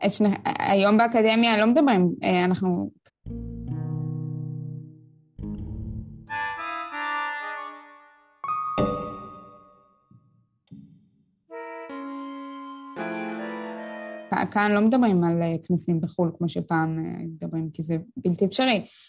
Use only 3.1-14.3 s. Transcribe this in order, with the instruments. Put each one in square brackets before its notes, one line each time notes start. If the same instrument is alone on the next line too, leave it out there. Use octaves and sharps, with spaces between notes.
[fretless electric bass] A1 A#3
B2 D#3
G#1 G#2
D1 G1 A2
[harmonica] D4 B4 G#5 [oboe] A5
[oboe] E4 [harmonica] F5 D#6
[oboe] D4 [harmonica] C5 A#5 D6
[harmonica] G#4 D#5
D5 C#6
[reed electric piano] C#6 D#6
[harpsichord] G2
[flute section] E4 A#4
[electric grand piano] C#4 [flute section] C6
[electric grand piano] F3 A3 E4 [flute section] G#4 G5 F#6
[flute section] B4 D5 A#5
D#5